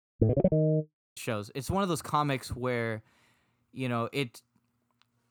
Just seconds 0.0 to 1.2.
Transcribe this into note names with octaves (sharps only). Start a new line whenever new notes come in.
A2
B2
C#3
F#3
D#3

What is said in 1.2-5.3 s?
shows. It's one of those comics where, you know, it